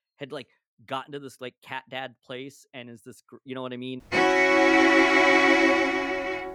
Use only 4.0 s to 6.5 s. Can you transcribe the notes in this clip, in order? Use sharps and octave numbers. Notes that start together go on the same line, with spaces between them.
C#4 E4 F#4